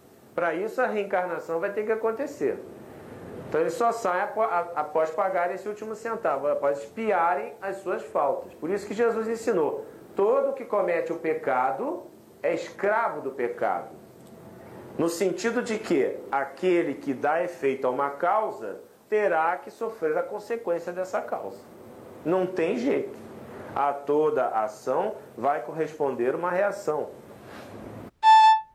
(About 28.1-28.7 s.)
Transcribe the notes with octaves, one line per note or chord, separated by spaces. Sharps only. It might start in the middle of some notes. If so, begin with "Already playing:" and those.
A5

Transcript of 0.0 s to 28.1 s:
Para isso, a reencarnação vai ter que acontecer. Então eles só saem após pagar esse último centavo, após espiarem as suas faltas. Por isso que Jesus ensinou: todo que comete o pecado é escravo do pecado. No sentido de que aquele que dá efeito a uma causa terá que sofrer a consequência dessa causa. Não tem jeito. A toda ação vai corresponder uma reação.